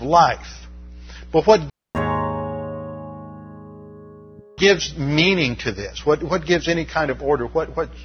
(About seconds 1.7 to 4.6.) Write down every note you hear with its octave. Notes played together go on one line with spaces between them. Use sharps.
D#2 G#2 G#3 C#5 A#5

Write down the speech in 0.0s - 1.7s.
life. But what